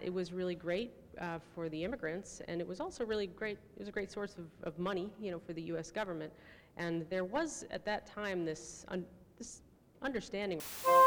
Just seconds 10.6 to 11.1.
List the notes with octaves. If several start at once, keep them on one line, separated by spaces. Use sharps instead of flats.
F3 C5